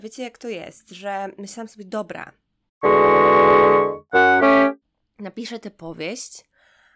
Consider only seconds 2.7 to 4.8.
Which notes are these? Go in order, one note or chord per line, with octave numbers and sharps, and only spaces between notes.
E2 D3 G#3 F#4 C#6
F#2 F#5
A3 C#4 G4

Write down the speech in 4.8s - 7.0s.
napiszę tę powieść,